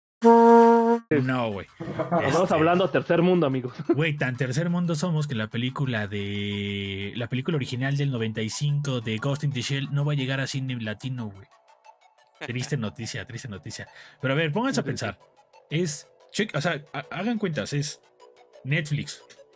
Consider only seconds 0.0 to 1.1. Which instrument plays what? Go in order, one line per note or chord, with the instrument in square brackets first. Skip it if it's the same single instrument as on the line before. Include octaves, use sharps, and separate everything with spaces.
[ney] A#3